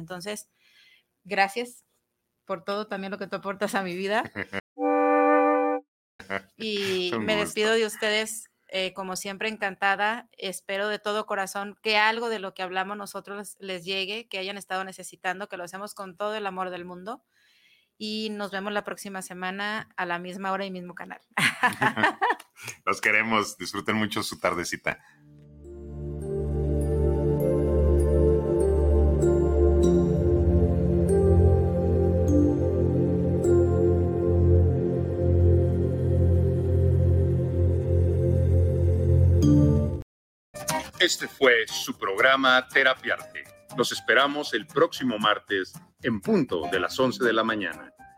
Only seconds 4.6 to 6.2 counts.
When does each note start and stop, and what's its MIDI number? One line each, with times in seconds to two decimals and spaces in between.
4.78 5.75 62
4.78 5.75 71
4.78 5.75 79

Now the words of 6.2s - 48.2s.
Y me despido de ustedes, eh, como siempre, encantada. Espero de todo corazón que algo de lo que hablamos nosotros les llegue, que hayan estado necesitando, que lo hacemos con todo el amor del mundo. Y nos vemos la próxima semana a la misma hora y mismo canal. Los queremos. Disfruten mucho su tardecita. Este fue su programa Terapiarte. Los esperamos el próximo martes en punto de las 11 de la mañana.